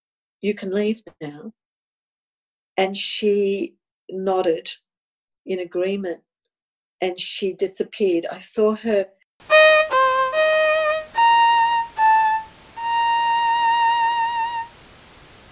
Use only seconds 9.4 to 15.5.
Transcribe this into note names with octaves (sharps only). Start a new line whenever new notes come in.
D#5
C5
D#5
A#5
A5
A#5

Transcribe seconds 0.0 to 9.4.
You can leave now. And she nodded in agreement and she disappeared. I saw her